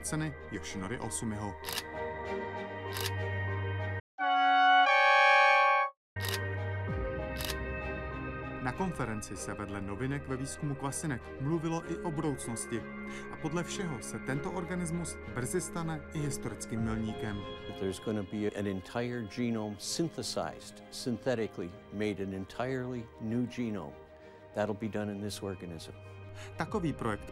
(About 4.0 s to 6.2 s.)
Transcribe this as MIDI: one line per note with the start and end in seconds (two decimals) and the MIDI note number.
4.20 4.82 61
4.20 4.82 78
4.86 5.84 73
4.86 5.84 74
4.86 5.84 79
4.86 5.84 80
4.86 5.84 85